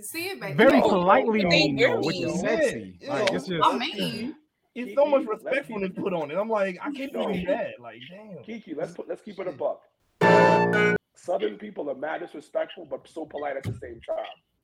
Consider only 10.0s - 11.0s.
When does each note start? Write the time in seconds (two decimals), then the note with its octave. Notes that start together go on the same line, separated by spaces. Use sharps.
10.21 A#1 G#2 E3 G3 G#4 A5 A6
10.73 G#3 G#4 F#6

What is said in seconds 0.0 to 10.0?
See it, baby. Very Like, politely They mean, hear though, which is me. sexy. Yeah, Like, yeah. it's just, I mean, It's so much Kiki, let's respectfulness put on it. I'm like, I can't No. believe that. Like, damn. Kiki, let's put let's keep it a buck.